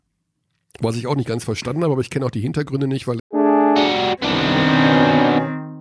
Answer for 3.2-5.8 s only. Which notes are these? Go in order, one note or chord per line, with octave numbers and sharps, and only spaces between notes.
A3 D4 G#4
G3 F#4
C2 D#3 B3 C4 D4
B2 C#4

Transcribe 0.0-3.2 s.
Was ich auch nicht ganz verstanden habe, aber ich kenne auch die Hintergründe nicht, weil